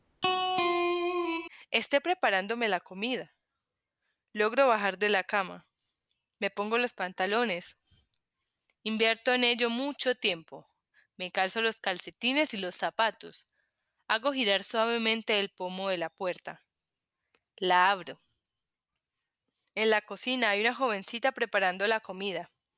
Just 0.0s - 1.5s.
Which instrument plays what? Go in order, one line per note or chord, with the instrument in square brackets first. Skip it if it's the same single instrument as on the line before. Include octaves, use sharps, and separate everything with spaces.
[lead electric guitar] F#4
F4
E4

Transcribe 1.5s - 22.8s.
esté preparándome la comida. Logro bajar de la cama. Me pongo los pantalones. Invierto en ello mucho tiempo. Me calzo los calcetines y los zapatos. Hago girar suavemente el pomo de la puerta. La abro. En la cocina hay una jovencita preparando la comida.